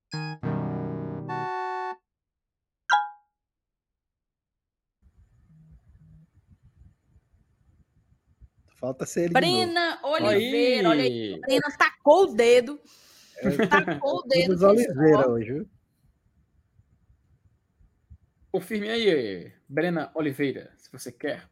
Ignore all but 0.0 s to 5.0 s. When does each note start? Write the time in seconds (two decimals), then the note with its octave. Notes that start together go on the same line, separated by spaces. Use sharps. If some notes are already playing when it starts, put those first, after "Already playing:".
0.11 D#3 G#5 D#7
0.43 F#2 B2 D#3 G3
1.29 F#4 A5
2.90 G#5 B5 F6 G6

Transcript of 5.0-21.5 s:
Falta ser ele. Brena Oliveira, olha aí. Brena tacou o dedo. É, Tacou o dedo. Lucas Oliveira hoje, viu? Confirme aí, Brena Oliveira, se você quer.